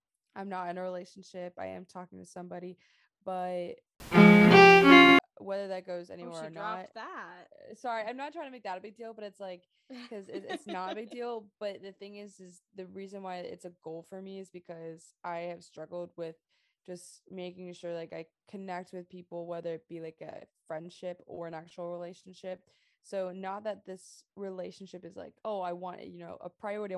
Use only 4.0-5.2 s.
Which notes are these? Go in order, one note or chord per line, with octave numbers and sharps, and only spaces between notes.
F3 G#3
G4
C#4 F4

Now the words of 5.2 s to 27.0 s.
whether that goes oh, anywhere oh, or not that uh, sorry i'm not trying to make that a big deal but it's like because it, it's not a big deal but the thing is is the reason why it's a goal for me is because i have struggled with just making sure like i connect with people whether it be like a friendship or an actual relationship So not that this relationship is like, oh, I want, you know, a priority, I